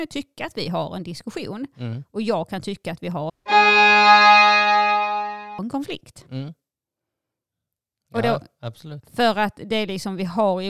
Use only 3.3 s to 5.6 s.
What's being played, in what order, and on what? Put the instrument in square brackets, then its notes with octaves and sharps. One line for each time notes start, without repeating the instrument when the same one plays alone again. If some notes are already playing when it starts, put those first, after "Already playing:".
[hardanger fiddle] G#3 G#4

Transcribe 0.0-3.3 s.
ju tycka att vi har en diskussion Mm, och jag kan tycka att vi har